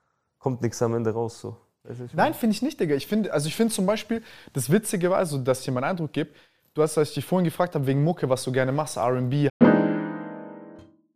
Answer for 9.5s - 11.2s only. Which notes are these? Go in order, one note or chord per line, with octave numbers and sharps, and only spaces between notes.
E3 G#3 A#3 C4 D4 D#4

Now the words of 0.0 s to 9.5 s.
kommt nichts am Ende raus, so. Nein, finde ich nicht, Digga. Ich finde, also ich finde zum Beispiel, das Witzige war, also, dass ich dir meinen Eindruck gebe, du hast, als ich dich vorhin gefragt habe, wegen Mucke, was du gerne machst, R&B,